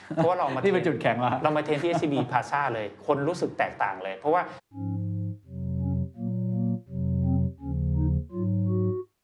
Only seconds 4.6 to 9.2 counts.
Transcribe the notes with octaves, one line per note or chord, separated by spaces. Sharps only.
G#2 F3 C#4
F2 C3 F#3
C#4
A#2 F#3 A#3
A#3
F2 C3 F#3
C4
D#2 C#3 F3 C#4
D#4
G#2 F#3 F4
F#4